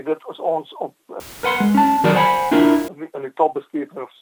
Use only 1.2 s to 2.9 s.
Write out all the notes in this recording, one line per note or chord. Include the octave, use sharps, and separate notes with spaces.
A#4 B4 F#5 C6
G#3
C#4 A5
D#3 F#3 F#4 G#4 A#4 D5
C5 F#5 G#5 A#5 B5
D4 E4 F4 A#4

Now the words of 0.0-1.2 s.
Dit is ons op